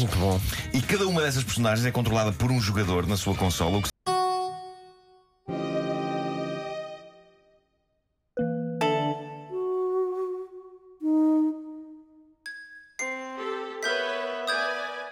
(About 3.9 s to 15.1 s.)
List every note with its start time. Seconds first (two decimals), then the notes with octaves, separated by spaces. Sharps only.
4.07 F#4
5.48 A1 D3 F3 G4 D#5 G5
8.37 E3 A#3 B4
8.81 D3 A4 E5 F#7
9.50 F#4
11.02 D#4
12.46 G#6
12.99 C4 C7
13.36 G4 A4
13.83 B3 A#4 B4 C#5 E5 G6 B6
14.47 B4 D5 G#5 D#6 G6 G#6